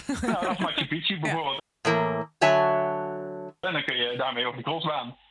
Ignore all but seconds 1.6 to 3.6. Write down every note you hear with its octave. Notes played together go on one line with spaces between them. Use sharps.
A2 E3 A#3
D3 F#3 C#5 E5 G#5 A5